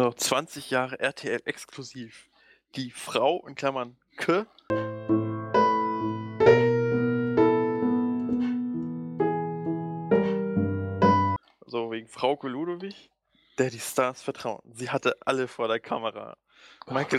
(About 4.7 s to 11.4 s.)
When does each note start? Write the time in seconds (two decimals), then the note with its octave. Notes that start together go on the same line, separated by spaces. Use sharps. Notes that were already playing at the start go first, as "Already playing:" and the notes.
Already playing: A2 C5
5.09 A2
5.54 A3 B4
6.01 A2
6.40 A4
6.46 B2 A#4
6.92 B3
7.37 E4 A4
7.82 B3
8.29 B3
8.74 E3
9.20 E3 G#4
9.66 E3
10.11 G3 A#4
10.56 G2
11.02 G2 B4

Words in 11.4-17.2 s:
also wegen Frauke Ludowig, der die Stars vertrauen. Sie hatte alle vor der Kamera. Michael